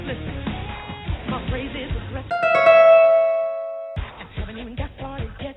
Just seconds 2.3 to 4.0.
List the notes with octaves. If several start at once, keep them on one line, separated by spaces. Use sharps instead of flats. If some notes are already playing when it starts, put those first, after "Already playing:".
F5
E5
C#5
E5